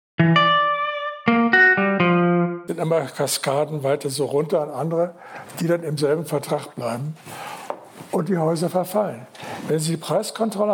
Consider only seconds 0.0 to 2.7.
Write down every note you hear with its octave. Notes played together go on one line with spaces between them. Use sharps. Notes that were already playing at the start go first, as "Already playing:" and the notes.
E3
D5
A#3
F#4
G3
F3